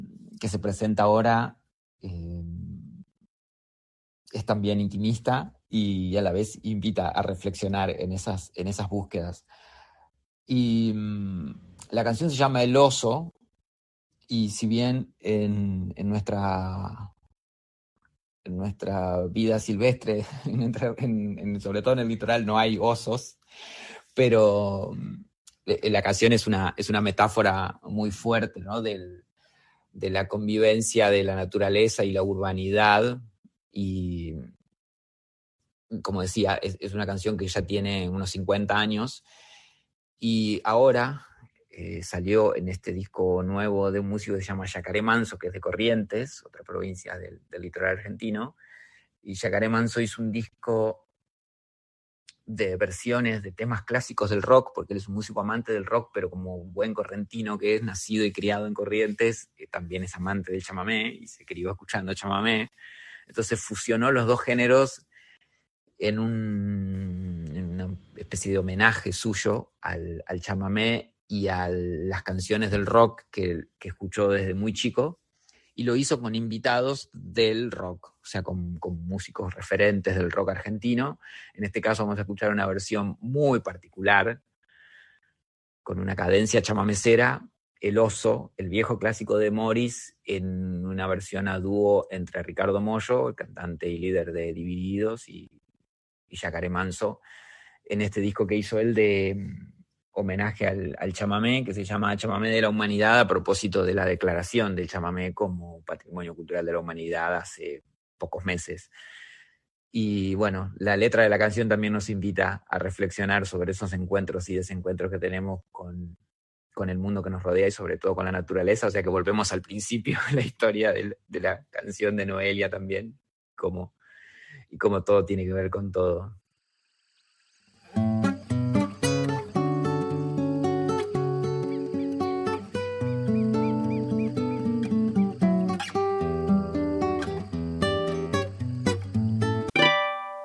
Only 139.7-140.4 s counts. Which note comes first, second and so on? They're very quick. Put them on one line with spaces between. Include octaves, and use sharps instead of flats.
G5 D5 B5 D6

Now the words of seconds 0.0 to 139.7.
que se presenta ahora, eh, es también intimista y a la vez invita a reflexionar en esas, en esas búsquedas. Y mm, la canción se llama El oso, y si bien en, nuestra nuestra vida silvestre, sobre todo en el litoral, no hay osos, pero eh, la canción es una, es una metáfora muy fuerte ¿no? de la convivencia de la naturaleza y la urbanidad. Y como decía, es, una canción que ya tiene unos 50 años y ahora eh, salió en este disco nuevo de un músico que se llama Yacaré Manso, que es de Corrientes, otra provincia del, litoral argentino. Y Yacaré Manso hizo un disco de versiones de temas clásicos del rock, porque él es un músico amante del rock, pero como un buen correntino que es, nacido y criado en Corrientes, eh, también es amante del chamamé y se crió escuchando chamamé. Entonces fusionó los dos géneros en, una especie de homenaje suyo al, chamamé y a las canciones del rock que, que escuchó desde muy chico y lo hizo con invitados del rock, o sea, con, músicos referentes del rock argentino. En este caso vamos a escuchar una versión muy particular, con una cadencia chamamecera, El Oso, el viejo clásico de Morris, en una versión a dúo entre Ricardo Mollo, el cantante y líder de Divididos, y, y Yacaré Manso, en este disco que hizo él de homenaje al, chamamé, que se llama Chamamé de la Humanidad, a propósito de la declaración del chamamé como patrimonio cultural de la humanidad hace pocos meses. Y bueno, la letra de la canción también nos invita a reflexionar sobre esos encuentros y desencuentros que tenemos con, con el mundo que nos rodea y sobre todo con la naturaleza. O sea que volvemos al principio de la historia de, la canción de Noelia también, como, y como todo tiene que ver con todo.